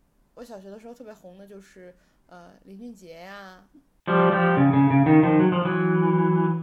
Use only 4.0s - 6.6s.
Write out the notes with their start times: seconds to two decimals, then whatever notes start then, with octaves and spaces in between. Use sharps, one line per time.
4.07 F3 G3
4.32 F3 G3
4.57 C#3
4.73 C#3
4.90 C#3
5.06 D#3
5.23 D#3 F3
5.40 F#3
5.52 F3
5.65 E3 F#3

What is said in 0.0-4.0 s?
我小学的时候特别红的就是呃林俊杰呀、